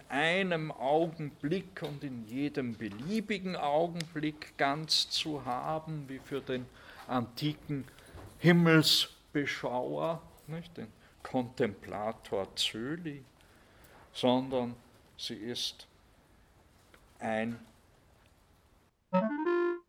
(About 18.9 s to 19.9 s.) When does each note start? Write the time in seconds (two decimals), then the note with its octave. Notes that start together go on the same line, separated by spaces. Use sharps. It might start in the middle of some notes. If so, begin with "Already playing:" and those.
19.13 F#3
19.21 A3
19.29 D4
19.37 D#4
19.45 F4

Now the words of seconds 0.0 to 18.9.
einem Augenblick und in jedem beliebigen Augenblick ganz zu haben, wie für den antiken Himmelsbeschauer, nicht, den Kontemplator Zöli, sondern sie ist ein